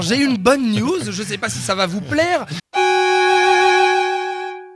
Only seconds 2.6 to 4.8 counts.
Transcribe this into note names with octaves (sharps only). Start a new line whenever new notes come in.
F#4 G5 G#5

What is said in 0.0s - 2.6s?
j'ai une bonne news, je ne sais pas si ça va vous plaire,